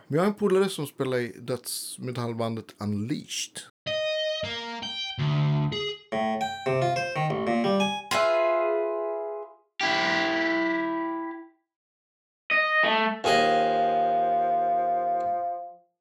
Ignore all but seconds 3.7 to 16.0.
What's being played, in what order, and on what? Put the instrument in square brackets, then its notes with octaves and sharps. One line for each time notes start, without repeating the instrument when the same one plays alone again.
[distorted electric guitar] D#5
A#3
G5
D2
G#4
[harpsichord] A2
G5
C3
F4
C5
D#3
A1
A#2
G3
G#5
[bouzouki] F4 G#4 B4 E5
[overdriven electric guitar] E4 G4
D#5
A3
[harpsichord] D#2 G#4 D#5 [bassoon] F3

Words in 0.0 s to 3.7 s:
Vi har en polare som spelar i dödsmetallbandet Unleashed.